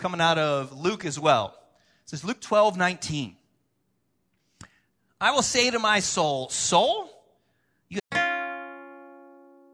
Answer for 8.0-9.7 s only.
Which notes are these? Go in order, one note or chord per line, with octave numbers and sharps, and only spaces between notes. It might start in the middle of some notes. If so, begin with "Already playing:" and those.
C#4 F4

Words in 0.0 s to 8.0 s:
coming out of Luke as well. It says Luke 12, 19. I will say to my soul, soul, you